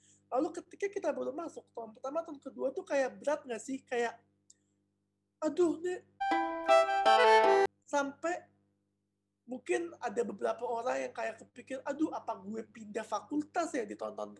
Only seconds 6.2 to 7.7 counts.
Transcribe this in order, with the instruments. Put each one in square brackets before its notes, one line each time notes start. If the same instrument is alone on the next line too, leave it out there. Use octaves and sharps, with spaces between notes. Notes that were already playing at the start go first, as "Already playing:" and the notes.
Already playing: [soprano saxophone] G5
[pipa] E4
[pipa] G4 [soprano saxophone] E5
[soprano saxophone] G5
[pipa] A3 [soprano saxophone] G5
[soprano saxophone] B4
A4
[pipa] E3 [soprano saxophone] G4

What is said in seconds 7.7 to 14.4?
sampai mungkin ada beberapa orang yang kayak kepikir, aduh apa gue pindah fakultas ya di tahun-tahun